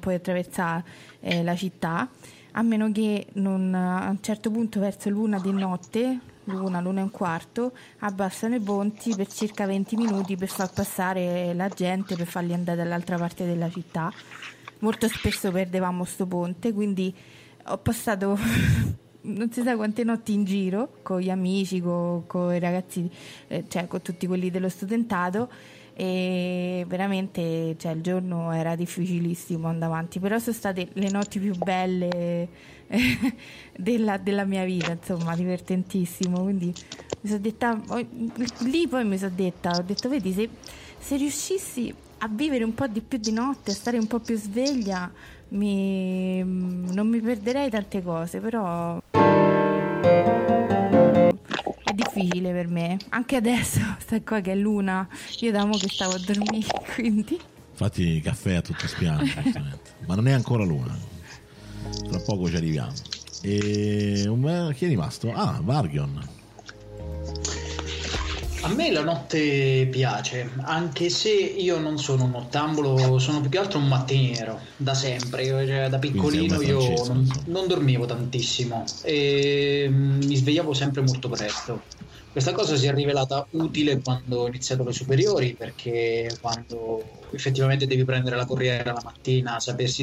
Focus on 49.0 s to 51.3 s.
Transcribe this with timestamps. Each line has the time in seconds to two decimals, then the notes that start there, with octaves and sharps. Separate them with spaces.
49.14 D#3 G3 D4 F4 A4
50.04 F3
50.26 A#3
50.48 A#3
50.70 G3
50.92 D3 F3 A3 C4
51.15 F3